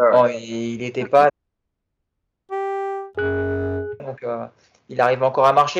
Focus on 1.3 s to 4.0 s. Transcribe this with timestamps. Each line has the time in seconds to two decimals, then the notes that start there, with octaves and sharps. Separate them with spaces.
2.51 G4
3.18 F#2 G#4 F#6